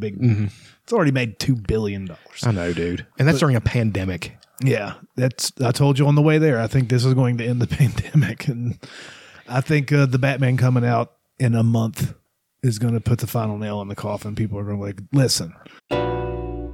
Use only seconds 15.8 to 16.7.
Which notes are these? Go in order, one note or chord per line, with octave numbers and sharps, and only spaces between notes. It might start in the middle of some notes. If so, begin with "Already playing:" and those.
A#1 D4 F4 F#4 B4